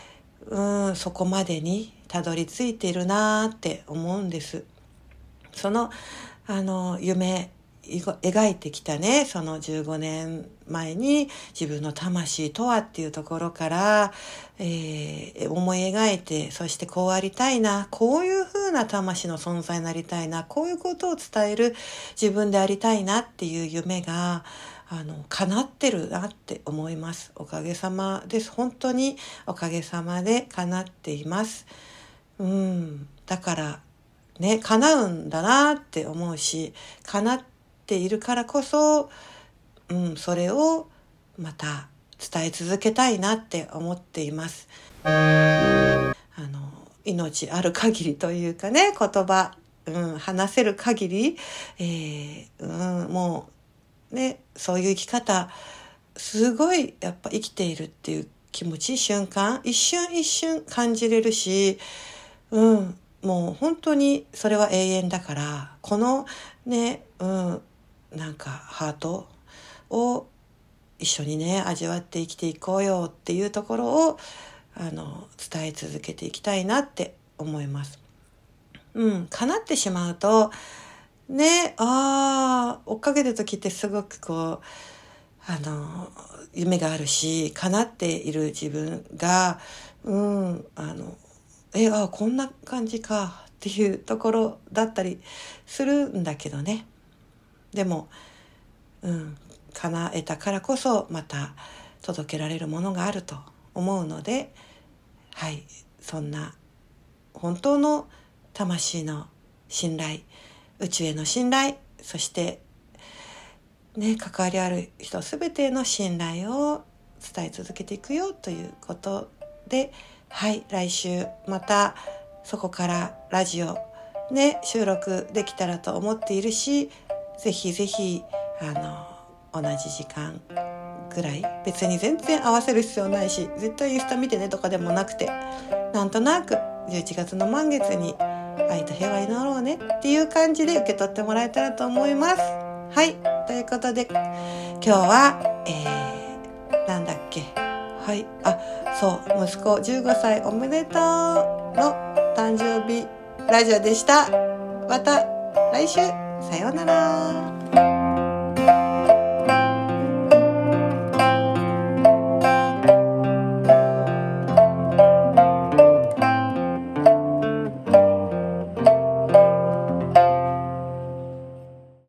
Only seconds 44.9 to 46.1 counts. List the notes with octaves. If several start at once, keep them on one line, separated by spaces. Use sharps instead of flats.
D#3 C#5 D#5 G5
C2